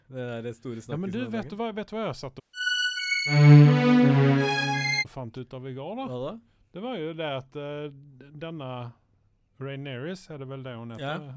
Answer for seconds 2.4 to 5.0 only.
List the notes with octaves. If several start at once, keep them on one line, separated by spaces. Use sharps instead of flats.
F#6
C#7
D3
B3
C#3
G#5
C7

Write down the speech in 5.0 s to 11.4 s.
og fant ut av i går, da? Hva da? Det var jo det at uh, denne Raineris, er det vel det hun heter?